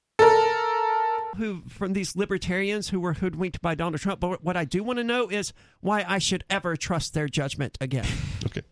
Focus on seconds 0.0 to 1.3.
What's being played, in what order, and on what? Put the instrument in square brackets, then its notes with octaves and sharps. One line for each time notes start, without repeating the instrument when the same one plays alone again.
[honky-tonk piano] A4 A#4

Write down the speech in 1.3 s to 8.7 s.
who from these libertarians who were hoodwinked by Donald Trump. But what I do want to know is why I should ever trust their judgment again. Okay,